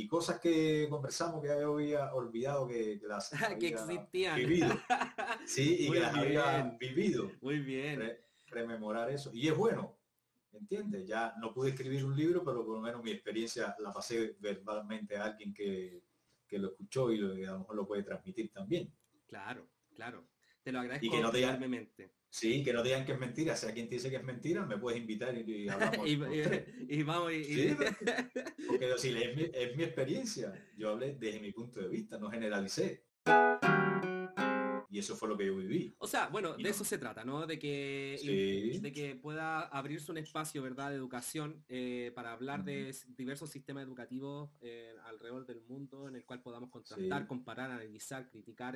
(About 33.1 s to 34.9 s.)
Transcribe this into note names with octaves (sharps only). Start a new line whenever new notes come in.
B3 G#4 B4 E5 G5 G#5
D#3 F#3 G3 A#3 C#4
F#3
G3 G#3 C4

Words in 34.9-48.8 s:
Y eso fue lo que yo viví. O sea, bueno, de no. eso se trata, ¿no? De que, Sí. de que pueda abrirse un espacio, ¿verdad?, de educación eh, para hablar de diversos sistemas educativos eh, alrededor del mundo en el cual podamos contrastar, Sí. comparar, analizar, criticar,